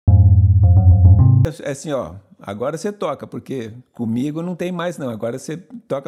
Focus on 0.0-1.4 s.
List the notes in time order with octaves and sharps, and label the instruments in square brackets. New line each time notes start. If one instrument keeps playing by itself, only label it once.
[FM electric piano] F2 G#2
F2
F#2
F2
F2 G#2
G#2 C3